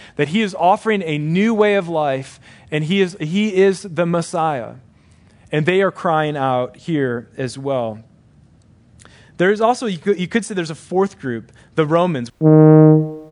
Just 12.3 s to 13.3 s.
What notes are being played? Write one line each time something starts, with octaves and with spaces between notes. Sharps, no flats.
D#3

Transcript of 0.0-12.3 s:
that he is offering a new way of life, and he is, he is the Messiah. And they are crying out here as well. There is also, you could, you could say there's a fourth group, the Romans.